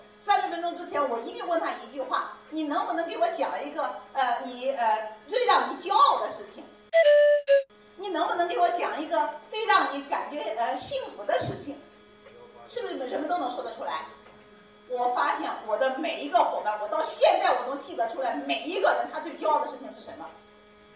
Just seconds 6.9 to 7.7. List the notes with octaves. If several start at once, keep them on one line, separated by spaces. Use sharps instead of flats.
E5
D5
C#5